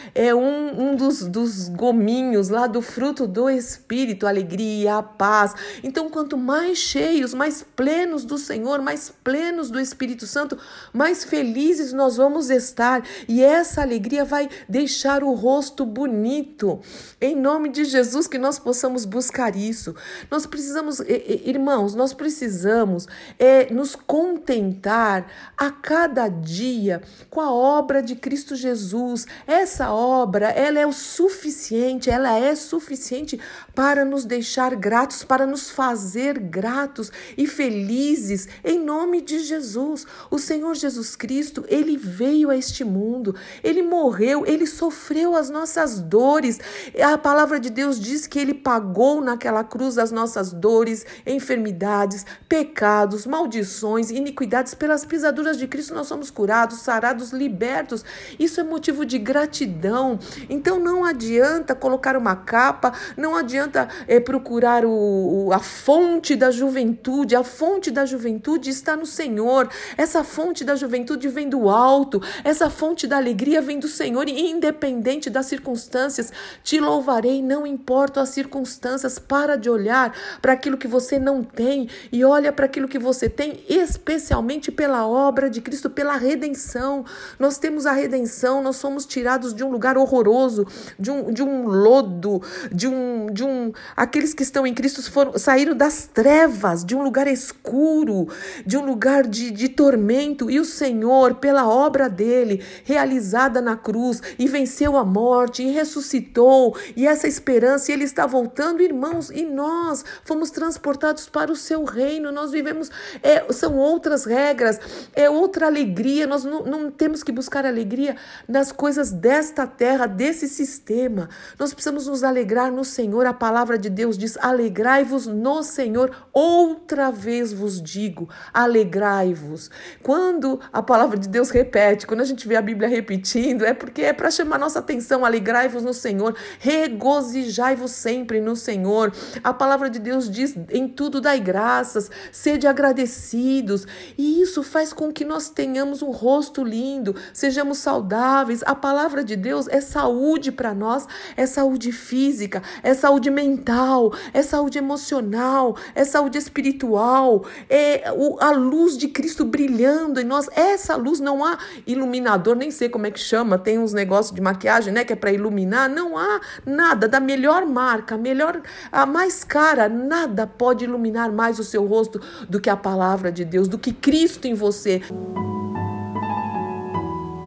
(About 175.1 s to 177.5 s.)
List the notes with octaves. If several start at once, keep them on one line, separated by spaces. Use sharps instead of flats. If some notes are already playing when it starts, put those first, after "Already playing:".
Already playing: G#2 F#3 A3
G#2 B5
G#2 A5
A3 B5
A5
G#5
A5
F#3 G#5
E2 B5